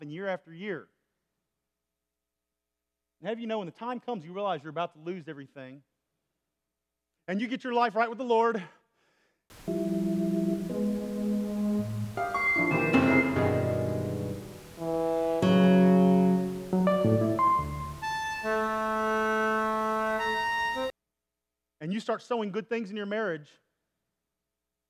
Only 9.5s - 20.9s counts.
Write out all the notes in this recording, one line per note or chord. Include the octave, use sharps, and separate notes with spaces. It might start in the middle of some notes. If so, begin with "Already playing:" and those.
F3 G3 E4
G#3 B3
A2
G4 F5 D#6
C#6 C7
F3 D4 E4
A#2 D#3 E3 G4 E7
F1 C#2 C4 C#4
E4 G#4 A#4 C7
G2 B2 D#3 E3 G3 G#3
E3
C#3 F#3
F#3
D5
A2
E4
C6
D2
A5
A3
A#5
C4